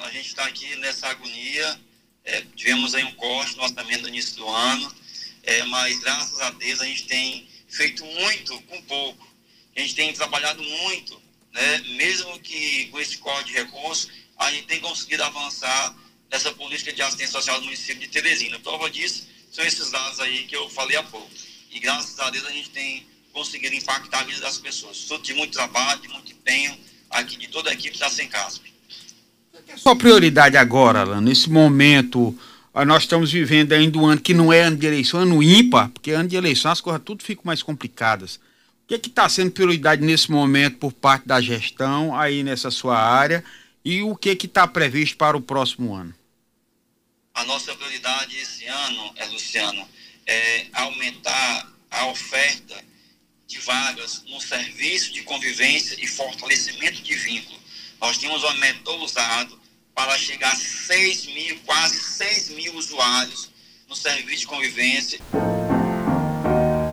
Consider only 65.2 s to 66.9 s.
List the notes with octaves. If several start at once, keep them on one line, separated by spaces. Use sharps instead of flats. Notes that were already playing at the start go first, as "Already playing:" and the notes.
A2 F3 A#3 D#4 A4
C2 C3 F3 A3 C4
F2 D#3 A#3
D#2 D#3 A#3 D#4 F#4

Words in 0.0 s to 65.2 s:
A gente está aqui nessa agonia. É, tivemos aí um corte no orçamento no início do ano, é, mas graças a Deus a gente tem feito muito com pouco a gente tem trabalhado muito, né? mesmo que com esse corte de recursos, a gente tem conseguido avançar nessa política de assistência social do município de Teresina. Prova disso são esses dados aí que eu falei há pouco. E graças a Deus a gente tem conseguido impactar a vida das pessoas. Fruto de muito trabalho, de muito empenho aqui de toda a equipe da Sencasp. É sua prioridade agora, Alan, nesse momento, ah, nós estamos vivendo ainda um ano que não é ano de eleição, ano ímpar, porque ano de eleição as coisas tudo ficam mais complicadas. O que está sendo prioridade nesse momento por parte da gestão aí nessa sua área e o que está previsto para o próximo ano? A nossa prioridade esse ano, é, Luciano, é aumentar a oferta de vagas no serviço de convivência e fortalecimento de vínculo. Nós tínhamos um aumentou usado para chegar a 6 mil, quase 6 mil usuários no serviço de convivência